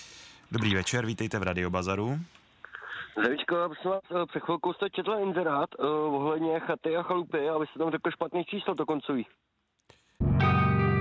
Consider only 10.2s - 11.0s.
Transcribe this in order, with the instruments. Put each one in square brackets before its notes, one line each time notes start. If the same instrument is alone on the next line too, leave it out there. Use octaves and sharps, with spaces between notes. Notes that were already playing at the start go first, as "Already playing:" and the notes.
[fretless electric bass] C#2 F#2 A#2
[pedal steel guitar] G4 F#5 D#6
G4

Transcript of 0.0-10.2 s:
Dobrý večer, vítejte v Radio Bazaru. Zdravíčko, já prosím vás, eh, před chvilkou jste četl inzerát uh, ohledně chaty a chalupy, abyste tam řekl špatný číslo to koncový.